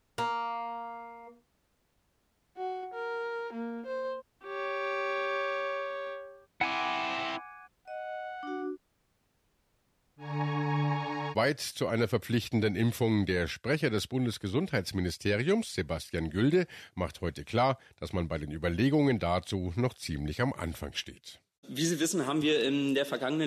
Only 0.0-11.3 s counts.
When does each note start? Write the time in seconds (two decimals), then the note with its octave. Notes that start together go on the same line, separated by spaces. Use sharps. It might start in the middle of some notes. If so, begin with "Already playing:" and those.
0.18 A#3
2.57 F#4
2.94 A#4
3.53 A#3
3.86 C5
4.45 G4 C#5
6.61 C4 E4 F#5 G#5 D6
7.88 D#5 F#5
8.43 D4 F#4
10.16 D3 G#5 A#5 C#6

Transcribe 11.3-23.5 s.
weit zu einer verpflichtenden Impfung. Der Sprecher des Bundesgesundheitsministeriums, Sebastian Gülde, macht heute klar, dass man bei den Überlegungen dazu noch ziemlich am Anfang steht. Wie Sie wissen, haben wir in der vergangenen